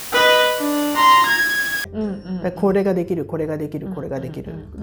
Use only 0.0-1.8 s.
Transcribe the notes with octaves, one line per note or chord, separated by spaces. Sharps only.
B4 D#5
D4
A#5 C6
G#6